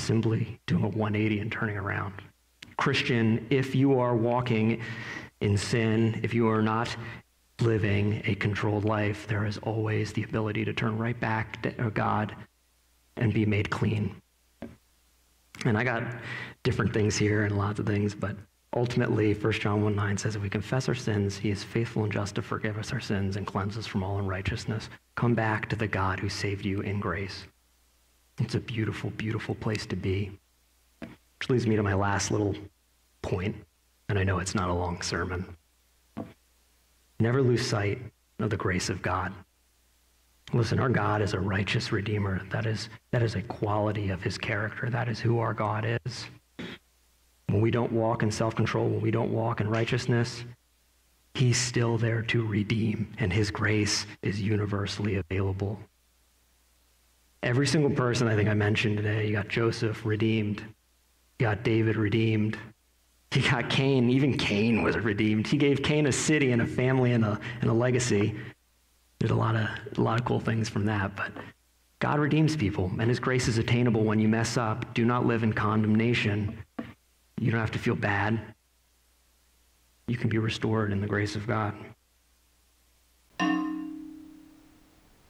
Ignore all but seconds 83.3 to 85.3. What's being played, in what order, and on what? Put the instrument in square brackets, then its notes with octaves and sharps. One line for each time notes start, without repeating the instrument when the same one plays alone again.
[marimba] F#3 C#4 D#4 F5 C6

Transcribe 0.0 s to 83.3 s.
simply doing a 180 and turning around. Christian, if you are walking in sin, if you are not living a controlled life, there is always the ability to turn right back to God and be made clean. And I got different things here and lots of things, but ultimately, 1 John 1 9 says, if we confess our sins, he is faithful and just to forgive us our sins and cleanse us from all unrighteousness. Come back to the God who saved you in grace. It's a beautiful, beautiful place to be. Which leads me to my last little point, and I know it's not a long sermon. Never lose sight of the grace of God. Listen, our God is a righteous redeemer. That is, that is a quality of his character. That is who our God is. When we don't walk in self control, when we don't walk in righteousness, he's still there to redeem, and his grace is universally available. Every single person I think I mentioned today, you got Joseph redeemed, you got David redeemed, you got Cain, even Cain was redeemed. He gave Cain a city and a family and a, and a legacy. There's a lot of a lot of cool things from that, but God redeems people, and His grace is attainable when you mess up. Do not live in condemnation. You don't have to feel bad. You can be restored in the grace of God.